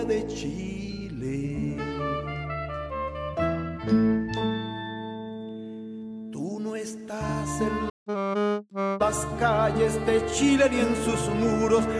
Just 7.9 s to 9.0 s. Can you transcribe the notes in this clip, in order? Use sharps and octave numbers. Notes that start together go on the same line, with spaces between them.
G#3
G3
G#3
G3